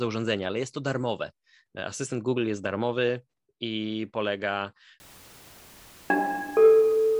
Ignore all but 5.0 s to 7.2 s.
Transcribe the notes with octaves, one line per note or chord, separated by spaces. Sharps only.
D4
A4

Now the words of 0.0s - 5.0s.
za urządzenie, ale jest to darmowe. Asystent Google jest darmowy, i polega